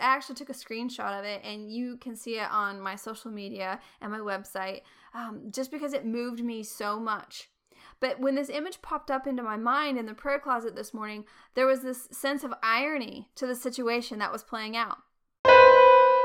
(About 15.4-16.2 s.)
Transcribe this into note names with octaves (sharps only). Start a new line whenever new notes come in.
B4 C5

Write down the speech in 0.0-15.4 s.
I actually took a screenshot of it, and you can see it on my social media and my website um, just because it moved me so much. But when this image popped up into my mind in the prayer closet this morning, there was this sense of irony to the situation that was playing out.